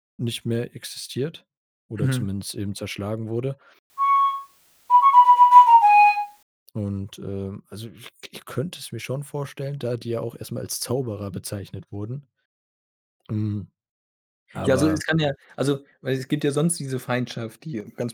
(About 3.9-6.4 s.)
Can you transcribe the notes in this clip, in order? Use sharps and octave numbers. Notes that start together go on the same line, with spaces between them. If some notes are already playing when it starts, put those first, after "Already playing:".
C#6
B5
C#6
B5
B5
B5
B5
A#5
G#5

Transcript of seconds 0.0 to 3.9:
nicht mehr existiert oder Mhm. zumindest eben zerschlagen wurde.